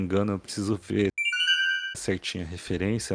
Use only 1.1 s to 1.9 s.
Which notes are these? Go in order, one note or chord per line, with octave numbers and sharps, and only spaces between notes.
D7
F7
F#6
F#7
G6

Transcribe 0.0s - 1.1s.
engano, eu preciso ver